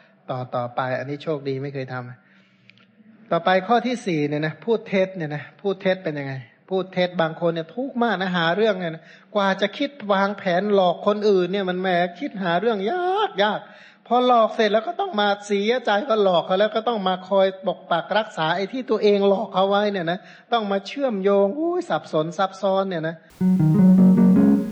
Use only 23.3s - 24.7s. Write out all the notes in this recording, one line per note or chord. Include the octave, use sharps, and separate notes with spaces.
F#3
D#3
G#3
F#3
F#3 A#3
F#3 A#3
G#3 C#4